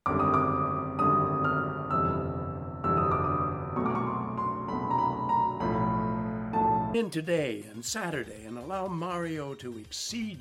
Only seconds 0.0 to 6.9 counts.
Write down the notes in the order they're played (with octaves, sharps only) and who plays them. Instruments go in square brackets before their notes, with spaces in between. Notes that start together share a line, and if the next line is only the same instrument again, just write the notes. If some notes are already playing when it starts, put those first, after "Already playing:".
[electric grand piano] G#1 F#2 D3 G3 C4 [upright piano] D6
[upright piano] D#6
D6
[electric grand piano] G#1 F#2 D3 G3 C4 [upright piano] D#6
[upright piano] F6
[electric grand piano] G1 F2 C3 E3 G3 [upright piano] E6
[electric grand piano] G1 F2 C3 E3 G3 [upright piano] E6
[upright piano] D#6
D6
D#6
[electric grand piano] C2 B2 F#3 A3 [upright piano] C#6
[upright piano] D6
C#6
C6
C6
[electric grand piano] C2 B2 F#3 A3 [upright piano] B5
[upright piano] A#5
B5
A#5
[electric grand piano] B1 A2 F3 A3 [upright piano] B5
[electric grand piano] B1 A2 F3 A3 [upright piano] A5